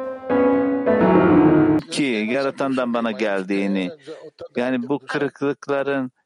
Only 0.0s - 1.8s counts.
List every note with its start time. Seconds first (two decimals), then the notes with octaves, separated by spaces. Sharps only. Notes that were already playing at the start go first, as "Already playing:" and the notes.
Already playing: C4
0.30 B3 C#4
0.86 A3 B3
1.01 E3 F#3
1.15 D#3 F3
1.30 D3
1.44 D#3